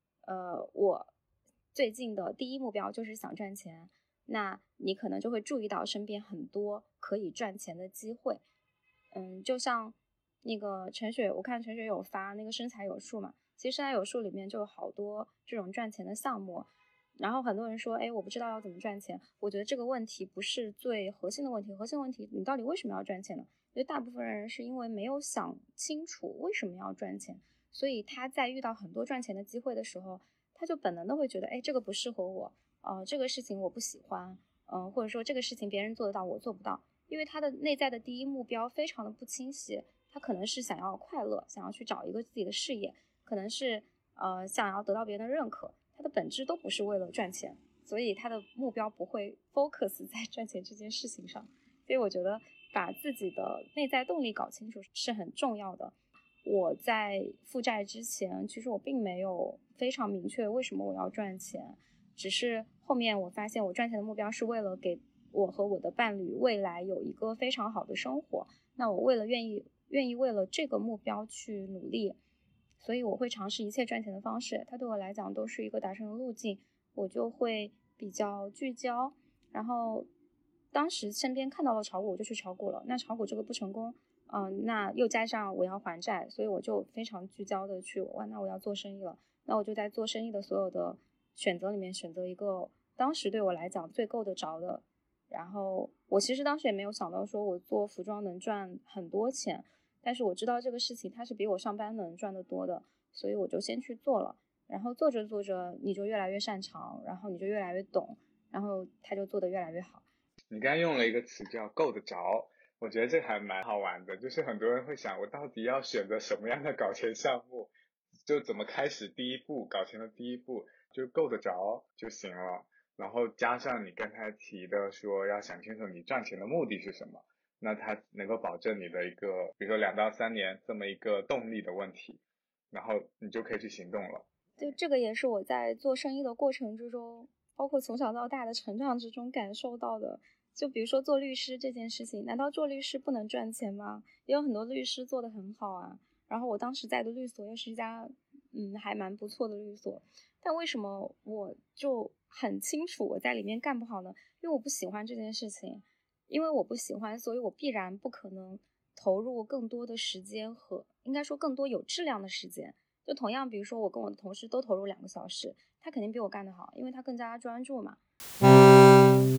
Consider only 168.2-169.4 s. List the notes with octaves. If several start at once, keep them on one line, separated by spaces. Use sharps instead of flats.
C3 G3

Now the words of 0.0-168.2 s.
呃，我最近的第一目标就是想赚钱，那你可能就会注意到身边很多可以赚钱的机会。嗯，就像那个陈雪，我看陈雪有发那个身材有数嘛，其实身材有数里面就有好多这种赚钱的项目。然后很多人说，哎，我不知道要怎么赚钱。我觉得这个问题不是最核心的问题，核心问题你到底为什么要赚钱呢？因为大部分人是因为没有想清楚为什么要赚钱，所以他在遇到很多赚钱的机会的时候，他就本能的会觉得，哎，这个不适合我，呃，这个事情我不喜欢，嗯，或者说这个事情别人做得到，我做不到，因为他的内在的第一目标非常的不清晰，他可能是想要快乐，想要去找一个自己的事业，可能是呃想要得到别人的认可。它的本质都不是为了赚钱，所以它的目标不会 focus 在赚钱这件事情上。所以我觉得把自己的内在动力搞清楚是很重要的。我在负债之前，其实我并没有非常明确为什么我要赚钱，只是后面我发现我赚钱的目标是为了给我和我的伴侣未来有一个非常好的生活。那我为了愿意愿意为了这个目标去努力，所以我会尝试一切赚钱的方式。它对我来讲都是一个达成的路径，我就会比较聚焦。然后当时身边看到了炒股，我就去炒股了。那炒股这个不成功，嗯，那又加上我要还债，所以我就非常聚焦的去哇，那我要做生意了。那我就在做生意的所有的选择里面选择一个当时对我来讲最够得着的。然后我其实当时也没有想到说我做服装能赚很多钱，但是我知道这个事情它是比我上班能赚得多的，所以我就先去做了。然后做着做着你就越来越擅长，然后你就越来越懂，然后他就做得越来越好。你刚用了一个词叫“够得着”，我觉得这还蛮好玩的。就是很多人会想，我到底要选择什么样的搞钱项目？就怎么开始第一步搞钱的第一步，就够得着就行了。然后加上你刚才提的说要想清楚你赚钱的目的是什么，那它能够保证你的一个，比如说两到三年这么一个动力的问题，然后你就可以去行动了。就这个也是我在做生意的过程之中，包括从小到大的成长之中感受到的。就比如说做律师这件事情，难道做律师不能赚钱吗？也有很多律师做得很好啊。然后我当时在的律所又是一家，嗯，还蛮不错的律所，但为什么我就？很清楚我在里面干不好呢，因为我不喜欢这件事情，因为我不喜欢，所以我必然不可能投入更多的时间和应该说更多有质量的时间。就同样，比如说我跟我的同事都投入两个小时，他肯定比我干得好，因为他更加专注嘛。